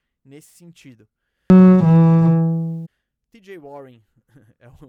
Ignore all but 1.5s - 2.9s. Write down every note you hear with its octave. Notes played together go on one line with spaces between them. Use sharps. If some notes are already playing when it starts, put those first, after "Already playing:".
Already playing: F#3
E3